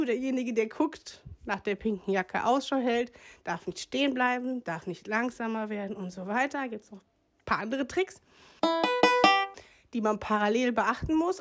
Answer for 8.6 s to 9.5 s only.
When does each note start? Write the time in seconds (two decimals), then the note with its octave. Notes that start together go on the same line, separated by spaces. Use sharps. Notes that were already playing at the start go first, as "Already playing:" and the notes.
8.63 E4
8.84 B4
9.03 B4
9.24 G4